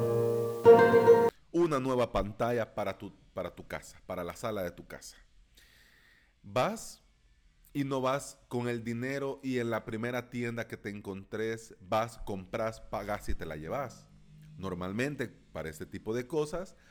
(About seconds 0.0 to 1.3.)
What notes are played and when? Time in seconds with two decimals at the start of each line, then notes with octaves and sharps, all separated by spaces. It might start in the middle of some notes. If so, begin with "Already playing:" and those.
Already playing: A#2 G#3
0.64 G#2 F3 A#3 A#4
0.79 C5
0.92 A#4
1.06 A#4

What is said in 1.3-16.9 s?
una nueva pantalla para tu, para tu casa, para la sala de tu casa. Vas y no vas con el dinero y en la primera tienda que te encontres vas, compras, pagas y te la llevas. Normalmente para este tipo de cosas